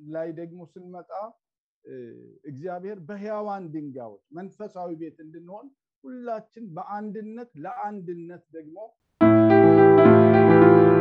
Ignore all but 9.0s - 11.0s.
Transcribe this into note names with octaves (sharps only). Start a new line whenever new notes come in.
A2 E4
G4
E3
G4
E4
A2 F4
G4
E3 G4
F4